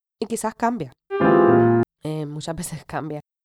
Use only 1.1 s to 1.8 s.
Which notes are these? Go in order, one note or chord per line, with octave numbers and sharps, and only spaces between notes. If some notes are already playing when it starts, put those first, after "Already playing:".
Already playing: G4
E3 G#3 C4 F4
A#2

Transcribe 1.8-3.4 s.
eh, muchas veces cambia